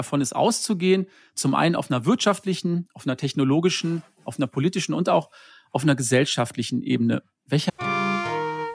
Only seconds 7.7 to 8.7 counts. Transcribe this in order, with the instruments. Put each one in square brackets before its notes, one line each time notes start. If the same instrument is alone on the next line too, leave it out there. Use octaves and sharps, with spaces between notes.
[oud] C#3 G3 [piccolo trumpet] F4 [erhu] D6
[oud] D#3 [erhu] A#4